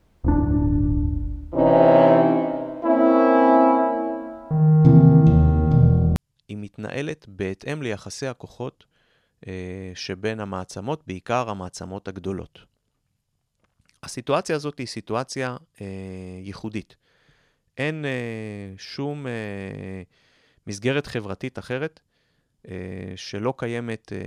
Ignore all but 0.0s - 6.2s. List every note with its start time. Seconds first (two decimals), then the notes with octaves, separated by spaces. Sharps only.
0.24 D1 G1 D4
1.54 C3 E3 C#4 D#4
2.84 A#3 C4 C#4 E4
4.51 D#3
4.85 C3 E3 A#3
5.27 D#2
5.71 E1 B2